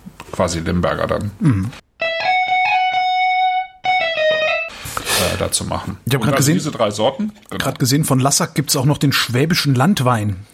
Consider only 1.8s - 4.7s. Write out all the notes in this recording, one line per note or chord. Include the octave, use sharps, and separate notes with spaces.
E5
G#5
F#5
F#5
G#5
F#5
F#5
F#5
E5
D#5
D#5
D#5
E5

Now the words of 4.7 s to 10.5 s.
äh, da zu machen. Ich hab Und grad also gesehen- diese drei Sorten. Genau. Gerade gesehen, von Lassack gibt's auch noch den schwäbischen Landwein.